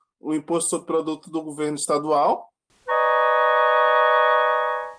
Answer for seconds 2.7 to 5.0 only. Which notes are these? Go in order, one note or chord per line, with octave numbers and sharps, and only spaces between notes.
B4 D5 D#5 G#5 A#5 C#6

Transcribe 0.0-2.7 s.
um imposto sobre produto do governo estadual,